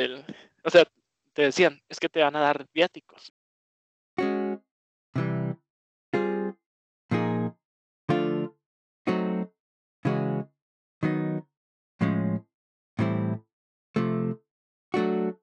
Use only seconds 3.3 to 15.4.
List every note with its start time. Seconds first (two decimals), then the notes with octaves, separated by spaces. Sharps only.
4.18 G#3 C#4 F#4
5.16 C3 E3 G3
6.14 G3 C4 F4 G#4
7.11 A#2 F3 A#3 D#4 G#4
8.09 D3 F3 A3 D4 F4
9.07 F#3 A3 C4 D#4 F#4
10.05 C#3 E3 G#3 C#4 F#4
11.03 D#3 F#3 B3 D#4
12.01 A2 F3 G#3 C#4
12.99 A2 E3 G3 C4 E4
13.96 C3 F3 A3
14.94 F#3 A3 D4 F#4